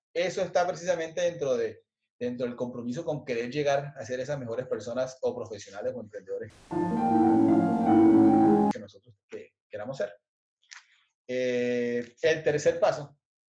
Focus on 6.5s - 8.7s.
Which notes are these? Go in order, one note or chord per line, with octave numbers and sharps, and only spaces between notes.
F3 A5
A#3
G5
A2
F#5
C#4
F3 F5
A#3
G5
A2 F#5
C#4
E3 G5
G#3 G#5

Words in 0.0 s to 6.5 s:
Eso está precisamente dentro, de, dentro del compromiso con querer llegar a ser esas mejores personas o profesionales o emprendedores